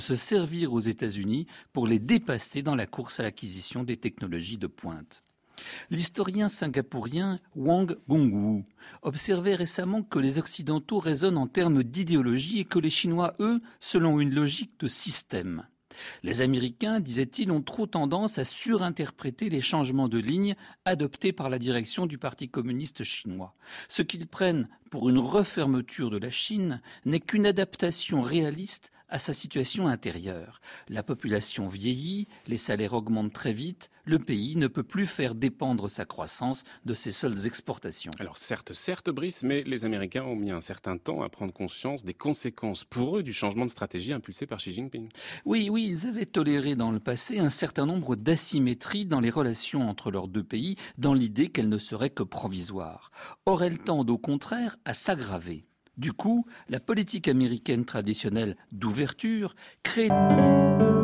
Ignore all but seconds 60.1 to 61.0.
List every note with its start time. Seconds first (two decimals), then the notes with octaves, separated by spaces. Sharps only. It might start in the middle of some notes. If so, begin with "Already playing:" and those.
Already playing: F#2 D3 G3
60.30 D4
60.38 C#4
60.80 A3